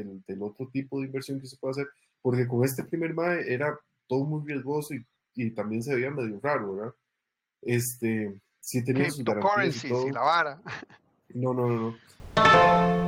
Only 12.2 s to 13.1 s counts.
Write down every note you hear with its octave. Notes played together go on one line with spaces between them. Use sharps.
A3
A4
F3